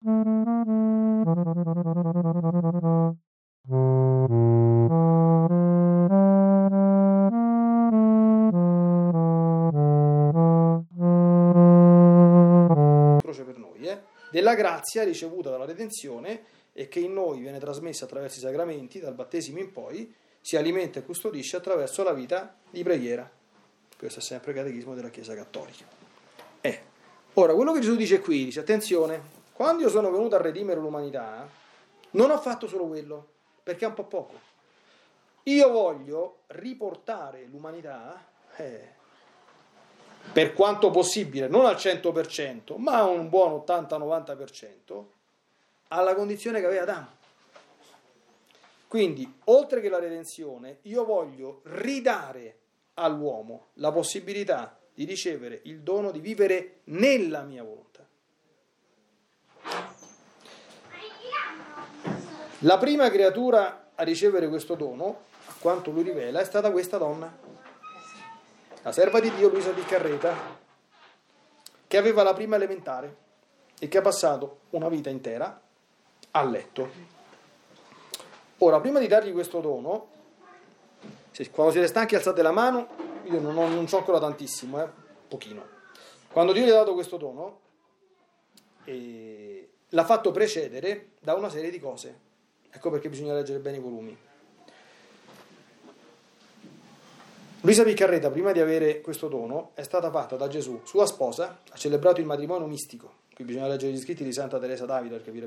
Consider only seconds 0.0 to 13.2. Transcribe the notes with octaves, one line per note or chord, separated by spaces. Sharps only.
A3
A3
A#3
A3
E3
F3
E3
F3
E3
F3
E3
F3
E3
F3
E3
F3
E3
F3
E3
F3
E3
C3
A#2
E3
F3
G3
G3
A#3
A3
F3
E3
D3
E3
F3
F3
E3
D3